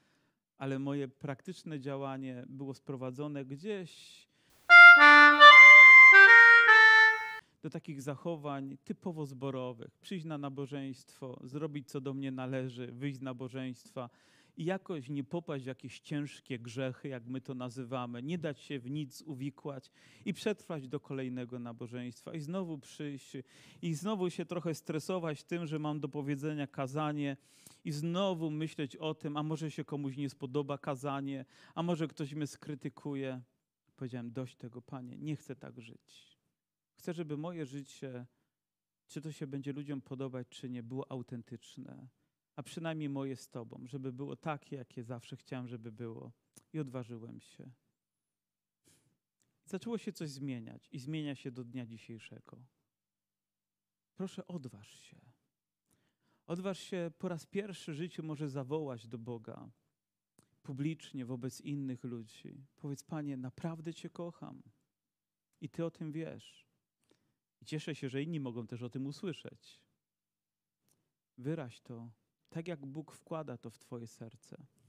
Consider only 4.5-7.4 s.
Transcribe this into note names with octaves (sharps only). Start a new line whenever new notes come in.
F5
D4
D5
C6
G4
A#4
A4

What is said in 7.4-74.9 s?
do takich zachowań typowo zborowych. Przyjść na nabożeństwo, zrobić co do mnie należy, wyjść z nabożeństwa i jakoś nie popaść w jakieś ciężkie grzechy, jak my to nazywamy, nie dać się w nic uwikłać i przetrwać do kolejnego nabożeństwa i znowu przyjść i znowu się trochę stresować tym, że mam do powiedzenia kazanie i znowu myśleć o tym, a może się komuś nie spodoba kazanie, a może ktoś mnie skrytykuje. Powiedziałem, dość tego, Panie, nie chcę tak żyć. Chcę, żeby moje życie, czy to się będzie ludziom podobać, czy nie, było autentyczne a przynajmniej moje z Tobą, żeby było takie, jakie zawsze chciałem, żeby było. I odważyłem się. Zaczęło się coś zmieniać i zmienia się do dnia dzisiejszego. Proszę, odważ się. Odważ się po raz pierwszy w życiu może zawołać do Boga publicznie wobec innych ludzi. Powiedz, Panie, naprawdę Cię kocham i Ty o tym wiesz. I cieszę się, że inni mogą też o tym usłyszeć. Wyraź to, tak jak Bóg wkłada to w Twoje serce.